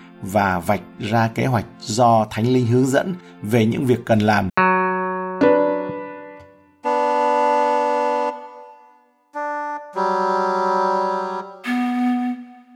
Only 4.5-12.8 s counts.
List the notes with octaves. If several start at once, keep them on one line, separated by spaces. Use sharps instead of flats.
F#3
D4 B4
B3 D4
D4
F#3 G3
B3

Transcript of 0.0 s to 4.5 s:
và vạch ra kế hoạch do Thánh Linh hướng dẫn về những việc cần làm